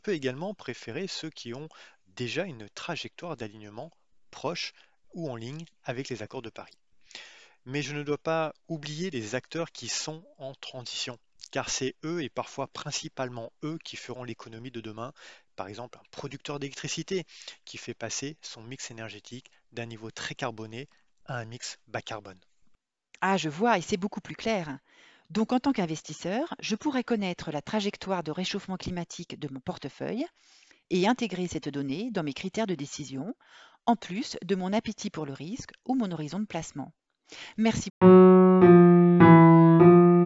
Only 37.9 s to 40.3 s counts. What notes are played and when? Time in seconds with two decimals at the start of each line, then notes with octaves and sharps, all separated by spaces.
38.01 F#3
38.61 F3
39.20 E3
39.80 F3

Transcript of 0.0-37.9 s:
peux également préférer ceux qui ont déjà une trajectoire d'alignement proche ou en ligne avec les accords de Paris. Mais je ne dois pas oublier les acteurs qui sont en transition, car c'est eux et parfois principalement eux qui feront l'économie de demain. Par exemple, un producteur d'électricité qui fait passer son mix énergétique d'un niveau très carboné à un mix bas carbone. Ah, je vois, et c'est beaucoup plus clair. Donc, en tant qu'investisseur, je pourrais connaître la trajectoire de réchauffement climatique de mon portefeuille et intégrer cette donnée dans mes critères de décision, en plus de mon appétit pour le risque ou mon horizon de placement. Merci